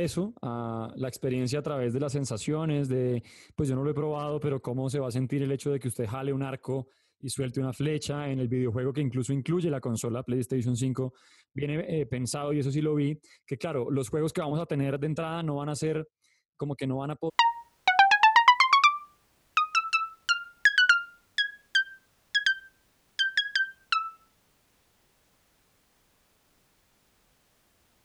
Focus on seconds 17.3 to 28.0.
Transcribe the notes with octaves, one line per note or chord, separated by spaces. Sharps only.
A#5
F#5
G5
G#5
A5
A#5
B5
C6
C#6
D6
D#6
E6
E6
F6
G#6
F#6
F6
G#6
G6
G#6
G6
G6
G#6
G6
E6